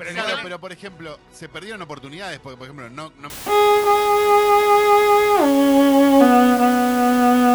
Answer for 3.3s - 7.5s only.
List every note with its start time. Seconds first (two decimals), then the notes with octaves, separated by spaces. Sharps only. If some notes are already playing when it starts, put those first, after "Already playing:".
3.48 G#4
3.87 G#4
5.43 C#4
6.21 B3
6.60 B3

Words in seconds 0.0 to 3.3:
pero Si Claro, no- pero por ejemplo, se perdieron oportunidades, porque por ejemplo, no, no